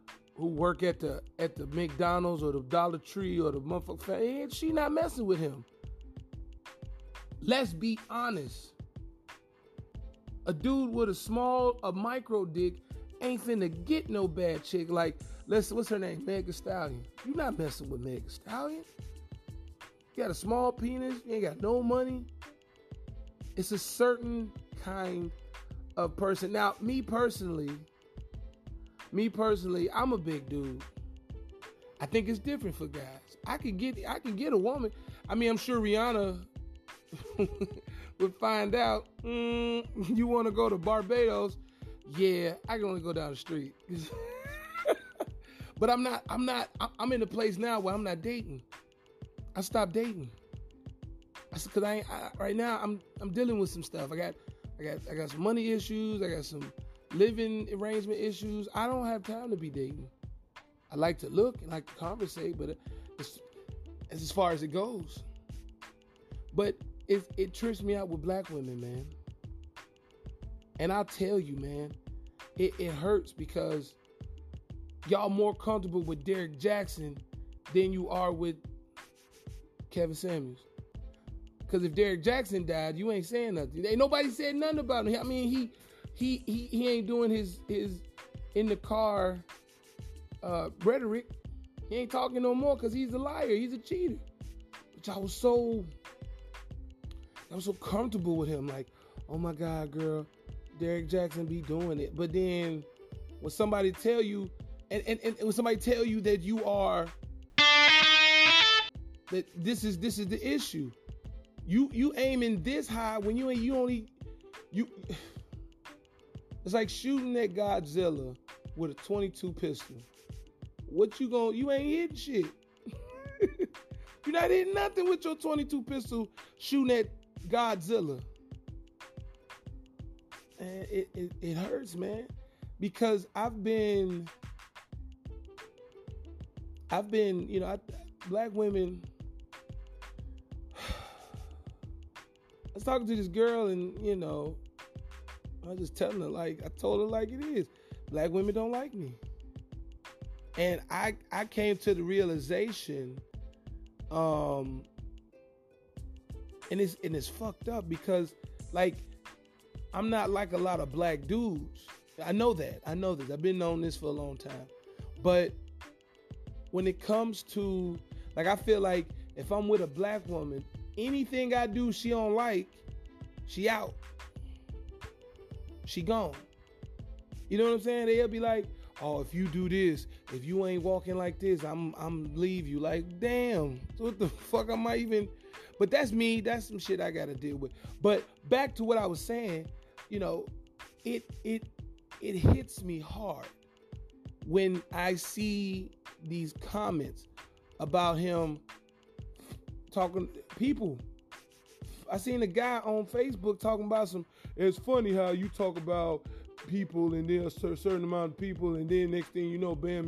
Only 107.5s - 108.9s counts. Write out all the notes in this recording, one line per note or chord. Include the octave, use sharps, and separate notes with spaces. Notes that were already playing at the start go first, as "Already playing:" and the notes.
D4
D#4
D#4
E4
A4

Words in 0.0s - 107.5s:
who work at the at the McDonald's or the Dollar Tree or the motherfucker. And she not messing with him. Let's be honest. A dude with a small, a micro dick ain't finna get no bad chick. Like, let's what's her name? Meg Stallion. You not messing with Meg Stallion. You got a small penis, you ain't got no money. It's a certain kind of person. Now, me personally, me personally, I'm a big dude. I think it's different for guys. I could get I could get a woman. I mean, I'm sure Rihanna would find out mm, you want to go to Barbados. Yeah, I can only go down the street. but I'm not. I'm not. I'm in a place now where I'm not dating. I stopped dating. I said, cause I, I right now I'm I'm dealing with some stuff. I got I got I got some money issues. I got some living arrangement issues. I don't have time to be dating. I like to look and like to conversate, but it's, it's as far as it goes. But it, it trips me out with black women, man. And I'll tell you, man, it, it hurts because y'all more comfortable with Derrick Jaxn than you are with Kevin Samuels. Because if Derrick Jaxn died, you ain't saying nothing. Ain't nobody said nothing about him. I mean, he he he he ain't doing his his in the car uh rhetoric. He ain't talking no more because he's a liar. He's a cheater. Which I was so I was so comfortable with him. Like, oh my God, girl, Derrick Jaxn be doing it. But then when somebody tell you, and, and, and when somebody tell you that you are,